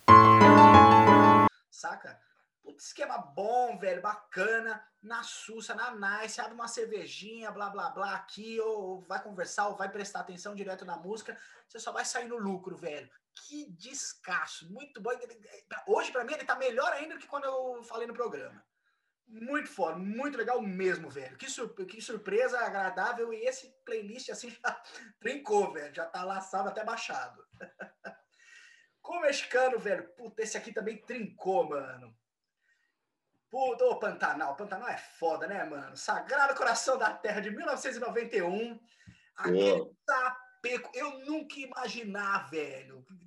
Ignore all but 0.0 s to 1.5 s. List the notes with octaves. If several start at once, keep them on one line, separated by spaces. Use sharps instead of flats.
A2 C6
C6
G#3 D4 B5
A5
A2 G#5
A5
G#3 D4 B5
A5